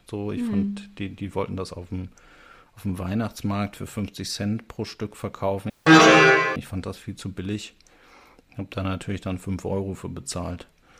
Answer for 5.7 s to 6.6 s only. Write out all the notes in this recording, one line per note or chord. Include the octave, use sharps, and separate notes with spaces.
D#3
A#3
A3
C3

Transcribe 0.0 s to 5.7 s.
So, ich mhm. fand, die, die wollten das auf dem, auf dem Weihnachtsmarkt für 50 Cent pro Stück verkaufen.